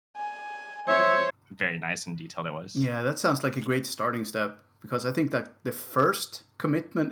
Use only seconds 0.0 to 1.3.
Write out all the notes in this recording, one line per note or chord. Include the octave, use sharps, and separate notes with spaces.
G#5
C5 C#5 E5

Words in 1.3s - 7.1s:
very nice and detailed it was. Yeah, that sounds like a great starting step because I think that the first commitment